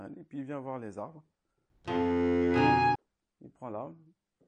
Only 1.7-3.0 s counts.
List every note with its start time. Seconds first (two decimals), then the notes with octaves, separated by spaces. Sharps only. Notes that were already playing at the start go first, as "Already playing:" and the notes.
1.88 F2 F3
2.54 B2 D3 A#3 G#5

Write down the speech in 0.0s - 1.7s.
et puis il vient voir les arbres.